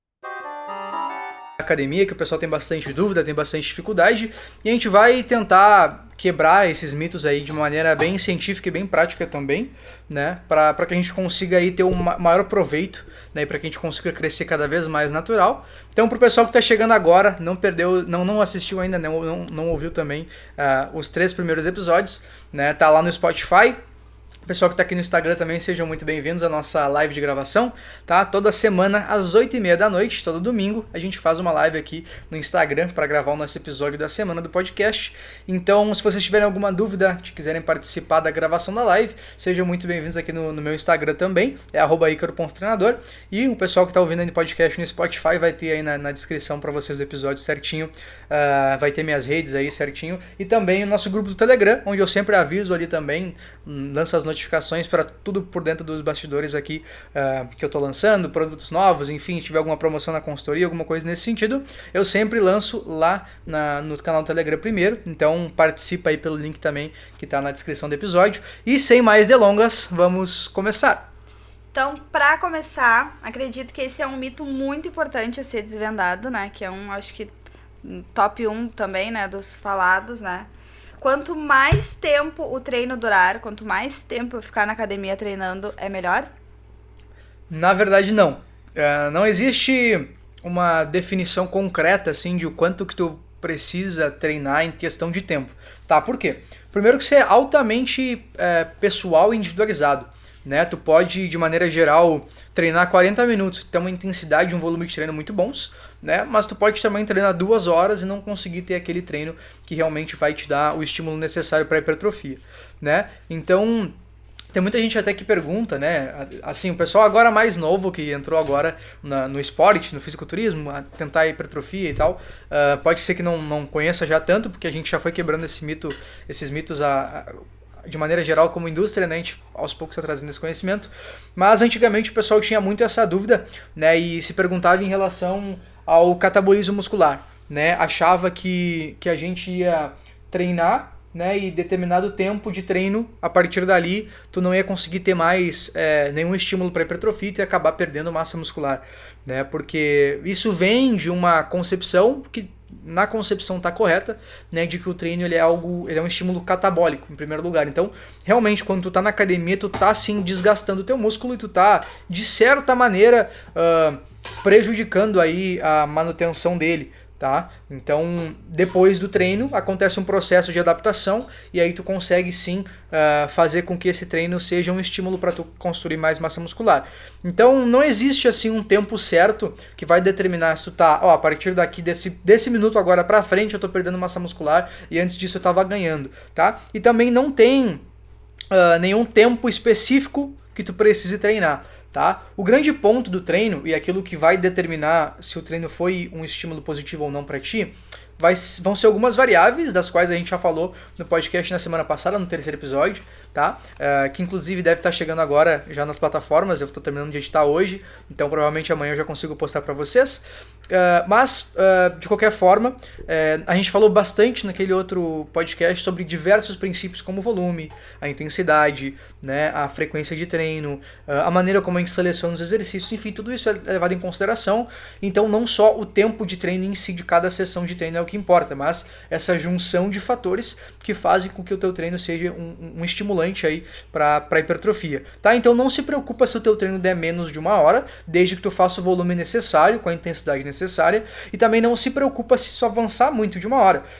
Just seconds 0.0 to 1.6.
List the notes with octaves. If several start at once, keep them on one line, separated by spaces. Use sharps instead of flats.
F#4 G4 C5 D#5
D4 D5
G3 G#4 D5 A#5
C#4 E4 A#5
G4 F#5 A5
A#5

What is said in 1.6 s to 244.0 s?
academia, que o pessoal tem bastante dúvida, tem bastante dificuldade, e a gente vai tentar quebrar esses mitos aí de maneira bem científica e bem prática também, né, para que a gente consiga aí ter um maior proveito, né, para que a gente consiga crescer cada vez mais natural. Então para o pessoal que está chegando agora, não perdeu, não, não assistiu ainda, não, não, não ouviu também uh, os três primeiros episódios, né, tá lá no Spotify, pessoal que está aqui no Instagram também sejam muito bem-vindos à nossa live de gravação, tá? Toda semana às 8h30 da noite, todo domingo, a gente faz uma live aqui no Instagram para gravar o nosso episódio da semana do podcast. Então, se vocês tiverem alguma dúvida, se quiserem participar da gravação da live, sejam muito bem-vindos aqui no, no, meu Instagram também, é icaro.treinador. E o pessoal que está ouvindo aí no podcast no Spotify vai ter aí na, na descrição para vocês do episódio certinho, uh, vai ter minhas redes aí certinho. E também o nosso grupo do Telegram, onde eu sempre aviso ali também, lanço as notificações para tudo por dentro dos bastidores aqui uh, que eu estou lançando, produtos novos, enfim, se tiver alguma promoção na consultoria, alguma coisa nesse sentido, eu sempre lanço lá na, no canal do Telegram primeiro. Então participa aí pelo link também que está na descrição do episódio. E sem mais delongas, vamos começar. Então, para começar, acredito que esse é um mito muito importante a ser desvendado, né? Que é um, acho que top 1 também, né, dos falados, né? Quanto mais tempo o treino durar, quanto mais tempo eu ficar na academia treinando, é melhor? Na verdade, não. Uh, não existe uma definição concreta assim de o quanto que tu precisa treinar em questão de tempo. Tá? Por quê? Primeiro que você é altamente é, pessoal e individualizado. Né? Tu pode, de maneira geral, treinar 40 minutos, ter uma intensidade e um volume de treino muito bons, né? Mas tu pode também treinar duas horas e não conseguir ter aquele treino que realmente vai te dar o estímulo necessário para hipertrofia, né? Então tem muita gente até que pergunta, né? Assim, o pessoal agora mais novo que entrou agora na, no esporte, no fisiculturismo, a tentar hipertrofia e tal, uh, pode ser que não, não conheça já tanto, porque a gente já foi quebrando esse mito, esses mitos a, a, de maneira geral como indústria, né? A gente aos poucos está trazendo esse conhecimento. Mas antigamente o pessoal tinha muito essa dúvida, né? E se perguntava em relação ao catabolismo muscular, né? Achava que, que a gente ia treinar, né? E determinado tempo de treino, a partir dali, tu não ia conseguir ter mais é, nenhum estímulo para hipertrofia e acabar perdendo massa muscular, né? Porque isso vem de uma concepção que na concepção está correta, né, de que o treino ele é algo, ele é um estímulo catabólico em primeiro lugar. Então, realmente quando tu tá na academia, tu tá assim desgastando o teu músculo e tu tá de certa maneira uh, prejudicando aí a manutenção dele, tá? Então, depois do treino, acontece um processo de adaptação e aí tu consegue sim uh, fazer com que esse treino seja um estímulo para tu construir mais massa muscular. Então, não existe assim um tempo certo que vai determinar se tu tá, ó, a partir daqui desse, desse minuto agora para frente eu tô perdendo massa muscular e antes disso eu tava ganhando, tá? E também não tem uh, nenhum tempo específico que tu precise treinar. Tá? O grande ponto do treino e aquilo que vai determinar se o treino foi um estímulo positivo ou não para ti vai, vão ser algumas variáveis, das quais a gente já falou no podcast na semana passada, no terceiro episódio, tá? Uh, que inclusive deve estar chegando agora já nas plataformas, eu estou terminando de editar hoje, então provavelmente amanhã eu já consigo postar para vocês. Uh, mas, uh, de qualquer forma, a gente falou bastante naquele outro podcast sobre diversos princípios como o volume, a intensidade, né, a frequência de treino, a maneira como a gente seleciona os exercícios, enfim, tudo isso é levado em consideração. Então, não só o tempo de treino em si de cada sessão de treino é o que importa, mas essa junção de fatores que fazem com que o teu treino seja um, um estimulante aí para hipertrofia, tá? Então não se preocupa se o teu treino der menos de uma hora, desde que tu faça o volume necessário, com a intensidade necessária, e também não se preocupa se isso avançar muito de uma hora.